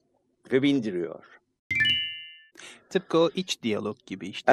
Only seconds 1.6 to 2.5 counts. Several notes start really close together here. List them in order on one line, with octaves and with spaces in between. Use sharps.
C7 D7 A6 F#7 F7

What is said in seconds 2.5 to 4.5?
Tıpkı o iç diyalog gibi işte.